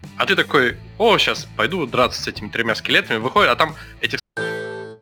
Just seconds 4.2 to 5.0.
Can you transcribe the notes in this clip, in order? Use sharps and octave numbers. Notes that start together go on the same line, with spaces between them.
A2 E3 G4 A4 G6